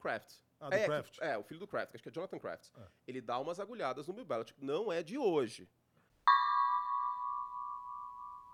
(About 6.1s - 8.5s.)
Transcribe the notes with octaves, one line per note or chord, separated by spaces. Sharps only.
B5 C#6 D6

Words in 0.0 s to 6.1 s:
Kraft. Ah, do é, Kraft. É, o filho do Kraft, acho que é Jonathan Kraft. É. Ele dá umas agulhadas no Bill Belichick. Não é de hoje.